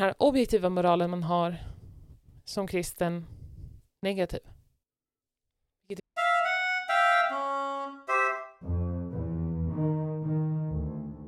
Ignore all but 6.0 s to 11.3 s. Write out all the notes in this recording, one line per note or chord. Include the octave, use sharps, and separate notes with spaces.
E5 F5
F#5
E5 F5 G5
C#4
G4 C5 E5
F2
E2
D#3
D#3
D2